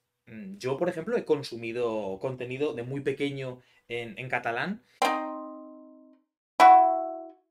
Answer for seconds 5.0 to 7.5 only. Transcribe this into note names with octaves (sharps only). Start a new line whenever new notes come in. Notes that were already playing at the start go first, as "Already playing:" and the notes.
C4 D#4
E4 F#4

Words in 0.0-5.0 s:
yo, por ejemplo, he consumido contenido de muy pequeño en, catalán